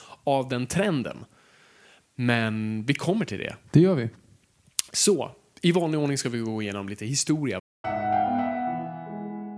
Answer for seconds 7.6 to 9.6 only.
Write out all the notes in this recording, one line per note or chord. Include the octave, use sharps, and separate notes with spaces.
G#2 E5 F#5
F5 G5
B3
E5 F#5
E3
G#3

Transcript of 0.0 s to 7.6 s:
av den trenden. Men vi kommer till det. Det gör vi. Så, i vanlig ordning ska vi gå igenom lite historia.